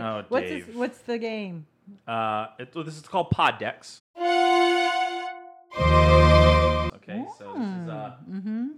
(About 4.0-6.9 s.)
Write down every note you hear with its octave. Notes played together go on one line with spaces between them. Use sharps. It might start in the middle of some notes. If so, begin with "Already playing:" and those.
F4 F#5
D#2 F3 C5 D#5 C6 D6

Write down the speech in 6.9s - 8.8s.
Okay, so this is uh, Mm-hmm.